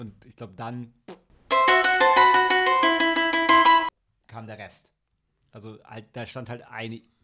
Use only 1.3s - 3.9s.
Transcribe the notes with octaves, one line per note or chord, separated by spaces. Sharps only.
C5 E5
F#4 E5
F#4 F#5
C5 A5
F#4 B5
F#4
F#4
C5
E4
E4
E4
E4
E4 C6
E4 B5